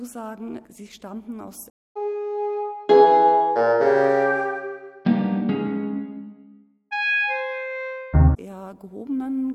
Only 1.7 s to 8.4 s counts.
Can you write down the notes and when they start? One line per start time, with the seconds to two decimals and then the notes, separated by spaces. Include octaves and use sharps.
1.96 G#4
2.89 E3 G#4
3.56 A#2
3.80 C#3 G4
5.06 G3 A#3 B3 D4 D#4 G4
5.49 G#3 C#4 G#4
6.92 G#5
7.30 C5
8.14 D#2 C3